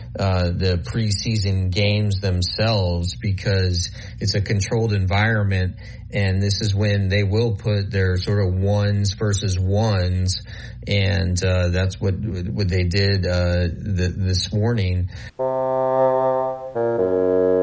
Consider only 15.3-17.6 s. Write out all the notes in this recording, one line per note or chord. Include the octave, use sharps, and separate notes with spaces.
C3
A#2
F#2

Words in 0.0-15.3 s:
uh, the preseason games themselves because it's a controlled environment. And this is when they will put their sort of ones versus ones. And uh, that's what what they did uh, the, this morning.